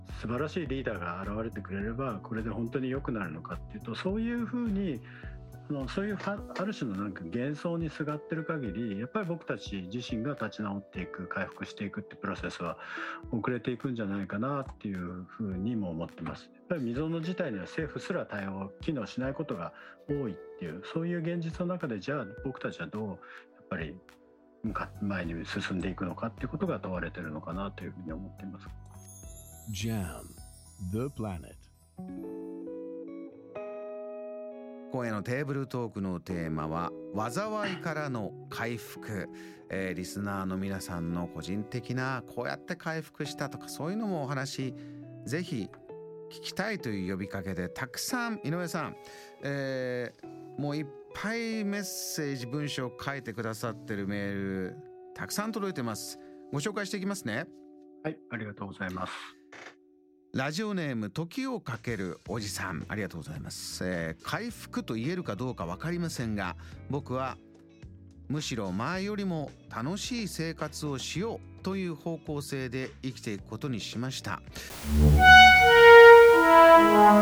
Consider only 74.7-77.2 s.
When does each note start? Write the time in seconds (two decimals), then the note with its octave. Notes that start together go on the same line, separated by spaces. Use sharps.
74.84 D2
75.18 F#5
75.62 A#4
76.33 E4
76.76 G#3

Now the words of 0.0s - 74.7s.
素晴らしいリーダーが現れてくれればこれで本当に良くなるのかっていうとそういうふうにそういうある種のなんか幻想にすがってる限りやっぱり僕たち自身が立ち直っていく回復していくってプロセスは遅れていくんじゃないかなっていうふうにも思ってます。やっぱり未曾有の事態には政府すら対応機能しないことが多いっていうそういう現実の中でじゃあ僕たちはどうやっぱり前に進んでいくのかっていうことが問われてるのかなというふうに思っています。JAM The Planet 今夜のテーブルトークのテーマは災いからの回復、えー、リスナーの皆さんの個人的なこうやって回復したとかそういうのもお話ぜひ聞きたいという呼びかけでたくさん井上さん、えー、もういっぱいメッセージ文章を書いてくださってるメールたくさん届いてます。ご紹介していきますね。はいありがとうございます。ラジオネーム時をかけるおじさんありがとうございます、えー、回復と言えるかどうか分かりませんが僕はむしろ前よりも楽しい生活をしようという方向性で生きていくことにしました。